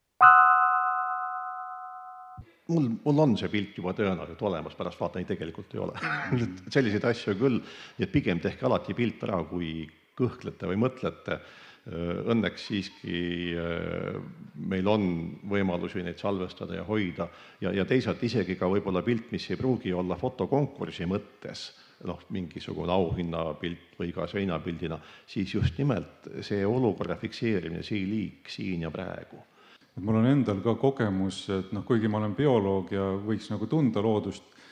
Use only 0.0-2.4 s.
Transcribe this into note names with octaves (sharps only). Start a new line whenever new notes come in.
F#5 C6 D#6 E6 F#6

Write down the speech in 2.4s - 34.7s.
mul, mul on see pilt juba tõenäoliselt olemas, pärast vaatan, ei tegelikult ei ole selliseid asju küll, nii et pigem tehke alati pilt ära, kui kõhklete või mõtlete Äh, õnneks siiski äh, meil on võimalusi neid salvestada ja hoida. Ja, ja teisalt isegi ka võib-olla pilt, mis ei pruugi olla fotokonkursi mõttes noh, mingisugune auhinnapilt või ka seinapildina, siis just nimelt see olukorra fikseerimine, see liik siin ja praegu. Et mul on endal ka kogemus, et noh, kuigi ma olen bioloog ja võiks nagu tunda loodust,